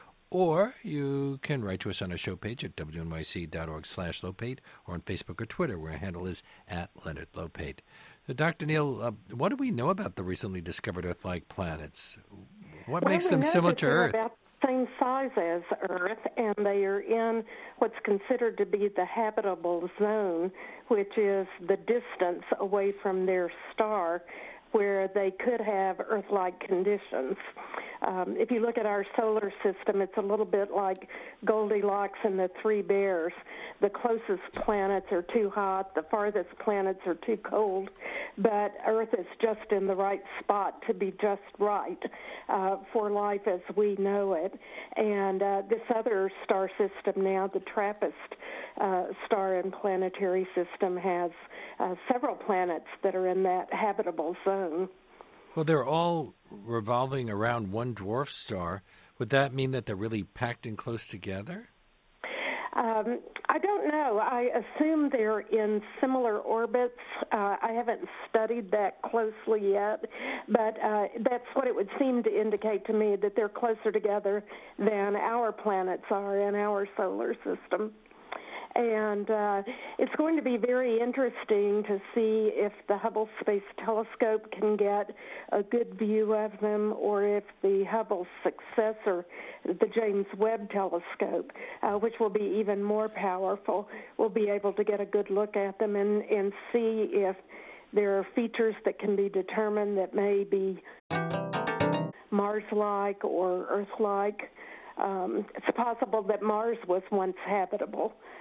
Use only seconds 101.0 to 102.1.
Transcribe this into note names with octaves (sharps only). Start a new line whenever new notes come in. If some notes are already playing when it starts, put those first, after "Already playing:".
E3 F#4 G4
C3 G3
A3 B3 C4 A#4
G4 A4 A#4
C3 E3 G3 D4 A4 A#4
D#3 A#5